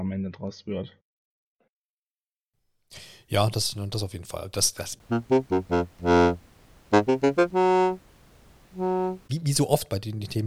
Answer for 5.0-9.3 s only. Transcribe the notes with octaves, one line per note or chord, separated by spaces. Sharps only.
A#2
C3
F#2
F2
F2
G#2
C3
C#3
F3
F#3
F#3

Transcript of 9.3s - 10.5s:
wie, wie so oft bei den Themen,